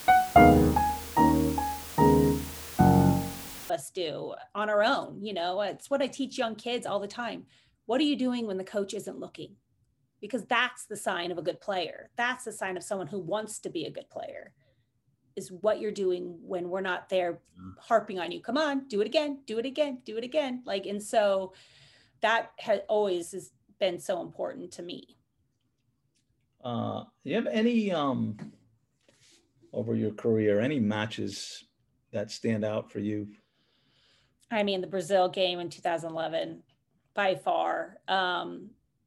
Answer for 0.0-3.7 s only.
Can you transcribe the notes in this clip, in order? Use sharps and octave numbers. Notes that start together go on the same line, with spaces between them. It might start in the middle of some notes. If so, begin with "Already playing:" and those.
F#5
F1 D#2 D#3 G#3 B3 F5
G#5
D#2 D#3 A#3 C#4 A#5
G#5
D#2 C#3 G#3 B3 A#5
F#1 F#2 F3 F#5